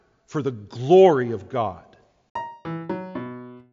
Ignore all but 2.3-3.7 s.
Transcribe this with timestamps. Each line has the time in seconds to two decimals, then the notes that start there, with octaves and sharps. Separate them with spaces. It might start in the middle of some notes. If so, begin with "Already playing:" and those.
2.35 A#5
2.65 E3
2.89 F#3
3.15 B2